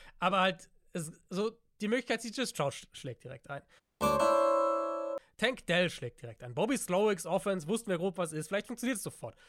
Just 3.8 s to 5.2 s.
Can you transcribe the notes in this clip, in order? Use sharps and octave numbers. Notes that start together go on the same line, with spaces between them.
D2 D4 C5 C#5 D6
D4 E4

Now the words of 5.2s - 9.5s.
Tank Dell schlägt direkt ein. Bobby Slowicks Offense, wussten wir grob, was ist. Vielleicht funktioniert es sofort.